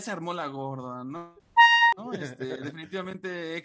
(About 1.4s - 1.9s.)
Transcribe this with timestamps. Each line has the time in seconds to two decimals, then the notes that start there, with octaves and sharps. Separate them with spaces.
1.57 A#5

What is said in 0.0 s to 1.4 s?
se armó la gorda, ¿no?